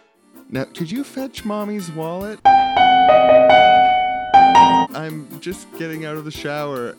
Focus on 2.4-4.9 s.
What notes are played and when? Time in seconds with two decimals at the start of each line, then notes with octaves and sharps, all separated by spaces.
2.45 G5
2.77 F#5
3.08 D#5
3.29 D#5
3.49 F#5
4.34 G5
4.55 A#5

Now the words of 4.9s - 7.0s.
I'm just getting out of the shower.